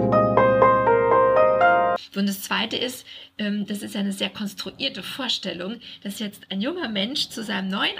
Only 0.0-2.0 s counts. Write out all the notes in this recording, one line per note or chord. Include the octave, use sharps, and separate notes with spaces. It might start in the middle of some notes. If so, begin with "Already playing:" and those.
Already playing: C2 A#2 G#3 C4
D#5 D#6
C5 C6
C5 C6
A#4 A#5
C5 C6
D#5 D#6
F5 F6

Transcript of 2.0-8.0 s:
Und das Zweite ist, ähm, das ist eine sehr konstruierte Vorstellung, dass jetzt ein junger Mensch zu seinem neuen